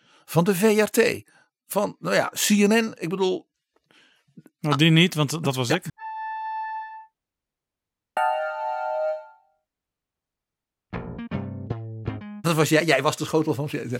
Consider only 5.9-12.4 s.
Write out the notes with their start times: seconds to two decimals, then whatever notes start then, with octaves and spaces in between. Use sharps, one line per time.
5.99 A5
8.17 D#5 F#5 G5 A5 F6
10.93 E1 A#1 E2
11.18 A#3
11.31 G2 C3 G3 A3
11.70 A2
12.05 D2 G#2 C4
12.21 G#3